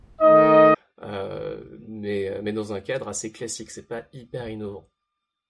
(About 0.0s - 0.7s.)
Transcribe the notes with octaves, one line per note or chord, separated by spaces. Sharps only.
D#3 A3 D#4 D#5